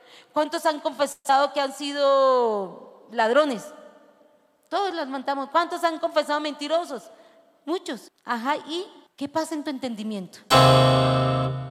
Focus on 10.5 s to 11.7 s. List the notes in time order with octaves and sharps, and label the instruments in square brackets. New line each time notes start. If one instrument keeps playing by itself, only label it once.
[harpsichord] D#2 C3 C4 G#4 B4 G5